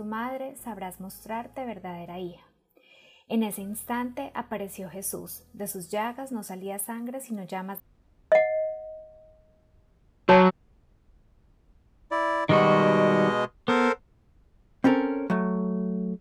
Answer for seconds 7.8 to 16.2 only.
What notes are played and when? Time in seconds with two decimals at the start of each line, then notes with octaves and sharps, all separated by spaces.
8.32 D#5 F#5
10.29 F#3 F#4 C#5 A5
12.11 E4 D5
12.49 B2 D#3 G3 G#3 F#4 D#5
13.68 B3 A4 A#4 C5
14.84 C4 C#4 A4 A#4
15.30 F#3 A3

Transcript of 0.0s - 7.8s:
madre, sabrás mostrarte verdadera hija. En ese instante apareció Jesús. De sus llagas no salía sangre sino llamas